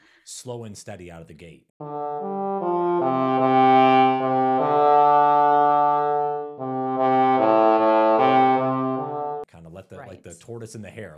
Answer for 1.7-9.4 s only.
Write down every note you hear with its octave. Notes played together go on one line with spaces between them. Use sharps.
D3
G3
F3
C3
C3
C3
D3
C3
C3
A2
A2
C3
C3
D3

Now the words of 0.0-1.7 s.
slow and steady out of the gate.